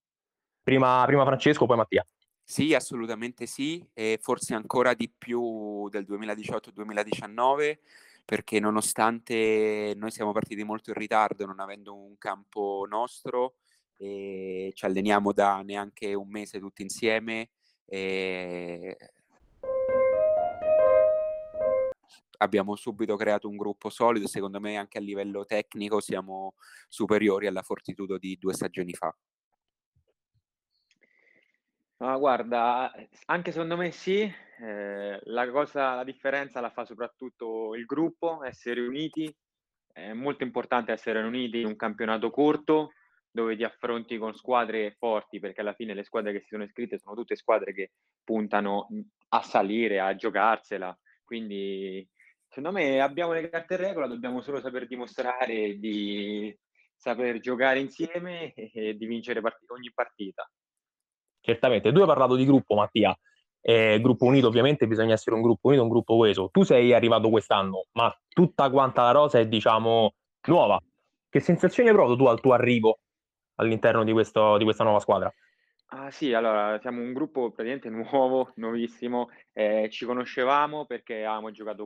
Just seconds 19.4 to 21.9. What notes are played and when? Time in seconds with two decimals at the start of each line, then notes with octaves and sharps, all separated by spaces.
19.63 C5
19.89 C5
20.13 D#5
20.37 F5
20.62 D#5
20.79 C5
20.86 D#5
21.54 D#5
21.61 C5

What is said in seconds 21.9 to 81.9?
abbiamo subito creato un gruppo solido, secondo me anche a livello tecnico siamo superiori alla Fortitudo di due stagioni fa. Ah, guarda, anche secondo me sì, eh, la, cosa, la differenza la fa soprattutto il gruppo, essere uniti, è molto importante essere uniti in un campionato corto dove ti affronti con squadre forti, perché alla fine le squadre che si sono iscritte sono tutte squadre che puntano a salire, a giocarsela. Quindi, secondo me, abbiamo le carte in regola, dobbiamo solo saper dimostrare di saper giocare insieme e di vincere part- ogni partita. Certamente, tu hai parlato di gruppo, Mattia. Eh, gruppo unito, ovviamente bisogna essere un gruppo unito, un gruppo coeso. Tu sei arrivato quest'anno, ma tutta quanta la rosa è, diciamo, nuova. Che sensazioni hai provato tu al tuo arrivo all'interno di, questo, di questa nuova squadra? Ah sì, allora siamo un gruppo praticamente nuovo, nuovissimo, eh, ci conoscevamo perché avevamo giocato